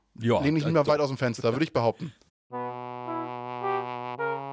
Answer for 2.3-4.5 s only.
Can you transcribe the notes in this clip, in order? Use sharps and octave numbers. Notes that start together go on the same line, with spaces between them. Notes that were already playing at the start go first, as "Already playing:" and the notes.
B2 B3
E4
G4
C#3 A#4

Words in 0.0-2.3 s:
Ja, Lehne ich nicht mehr weit aus dem Fenster, würde ich behaupten.